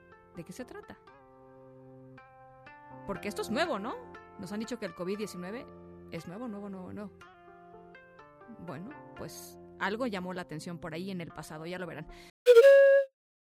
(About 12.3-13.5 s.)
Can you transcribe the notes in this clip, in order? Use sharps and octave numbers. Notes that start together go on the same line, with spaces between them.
B4
A#4
C#5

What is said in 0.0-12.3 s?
¿De qué se trata? Porque esto es nuevo, ¿no? Nos han dicho que el COVID-19 es nuevo, nuevo, nuevo, no. Bueno, pues algo llamó la atención por ahí en el pasado, ya lo verán.